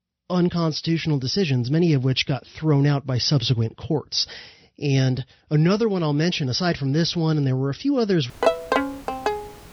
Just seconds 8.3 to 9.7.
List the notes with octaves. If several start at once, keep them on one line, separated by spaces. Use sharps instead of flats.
B4 C5 E5
C#4 C5
C4
G#4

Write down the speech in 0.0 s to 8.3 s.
unconstitutional decisions, many of which got thrown out by subsequent courts. And another one I'll mention, aside from this one, and there were a few others